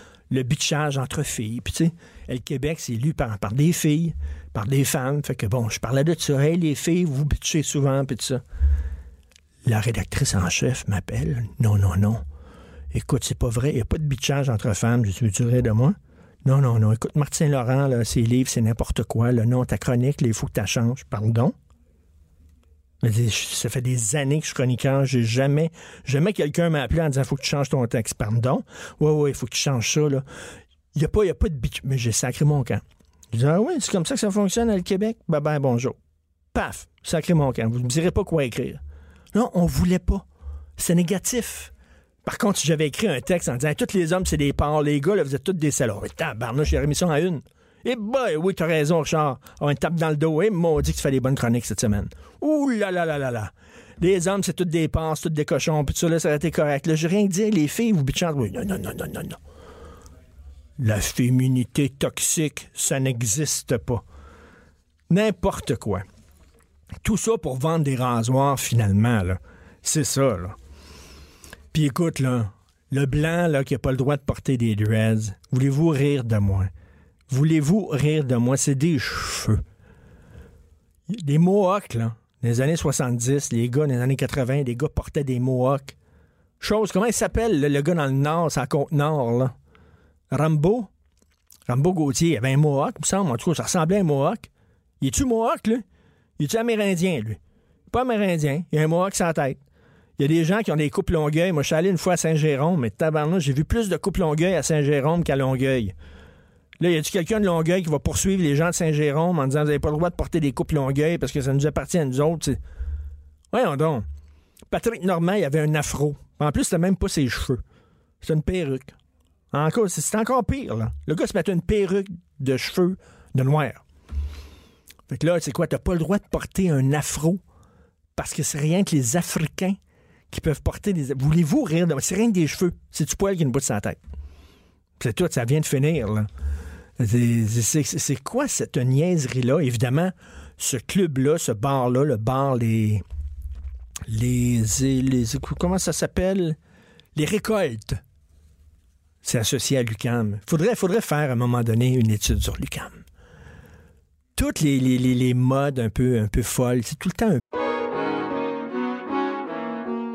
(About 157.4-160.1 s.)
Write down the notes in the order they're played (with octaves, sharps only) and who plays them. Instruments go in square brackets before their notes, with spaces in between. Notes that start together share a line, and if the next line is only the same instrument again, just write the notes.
[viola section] B3 D#4 G#4 C#5 [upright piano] B4
[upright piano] A#4
A#4
[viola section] D#3 G#3 C#4 F#4 [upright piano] G#4
[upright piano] D#4
D#4
[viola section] D#3 A#3 D#4 [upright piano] C#4
[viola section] F#3 B3 F#4
[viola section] G#3 C#4 F#4 [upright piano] D#4
[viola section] E3 A#3 C#4
[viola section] A#3 [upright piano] F#4